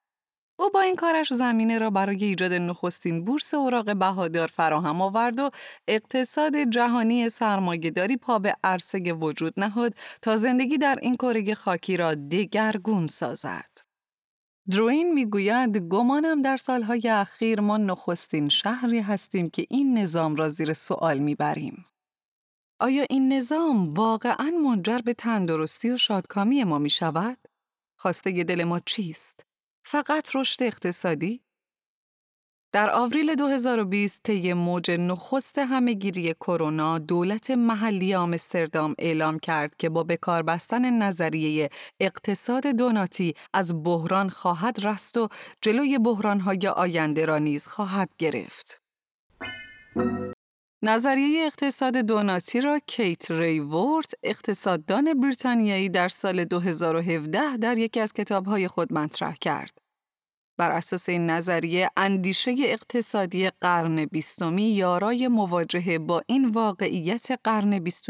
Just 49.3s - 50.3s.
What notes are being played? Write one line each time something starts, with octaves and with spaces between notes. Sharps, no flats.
F#6 A6 C7 D#7 F#7
G1 A#3 F#4 B4 E6 A#6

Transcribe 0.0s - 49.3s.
او با این کارش زمینه را برای ایجاد نخستین بورس اوراق بهادار فراهم آورد و اقتصاد جهانی سرمایهداری پا به عرصه وجود نهاد تا زندگی در این کره خاکی را دگرگون سازد. دروین می‌گوید گمانم در سالهای اخیر ما نخستین شهری هستیم که این نظام را زیر سوال می‌بریم. آیا این نظام واقعا منجر به تندرستی و شادکامی ما می شود؟ خواسته دل ما چیست؟ فقط رشد اقتصادی؟ در آوریل 2020 طی موج نخست همهگیری کرونا دولت محلی آمستردام اعلام کرد که با بکار بستن نظریه اقتصاد دوناتی از بحران خواهد رست و جلوی بحرانهای آینده را نیز خواهد گرفت.